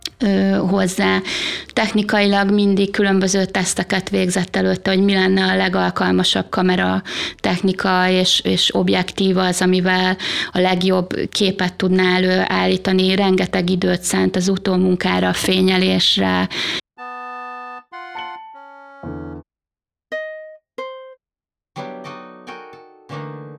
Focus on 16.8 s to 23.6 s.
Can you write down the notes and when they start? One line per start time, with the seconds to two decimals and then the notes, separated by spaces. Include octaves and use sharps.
16.98 B3 A5
17.92 F4 F#5 C6
18.15 A5 C#7 F#7
18.54 C#4
19.03 E2 D3
20.12 D#5
20.78 C5
21.76 F#3 G3 B3 D4 E4 G4
22.04 D#4 F#4 A4 D5 D#5
22.47 F#4 A4 A#4 G5 G#5
22.73 A4
23.09 D3 E3 A3 A#3 D4 D#4